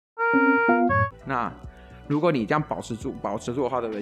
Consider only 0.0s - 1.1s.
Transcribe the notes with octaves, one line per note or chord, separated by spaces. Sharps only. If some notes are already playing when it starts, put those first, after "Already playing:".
A#4
C4 C#4
B3 F4 F5
F#2 A2 C#5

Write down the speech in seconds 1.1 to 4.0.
那如果你这样保持住、保持住的话，对不对？